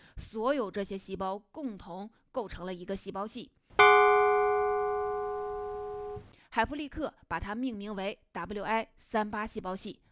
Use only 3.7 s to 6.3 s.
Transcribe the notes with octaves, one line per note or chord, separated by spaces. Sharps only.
G#4 F#5 C6 D6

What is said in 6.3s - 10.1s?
海弗利克把它命名为 WI 三八细胞系。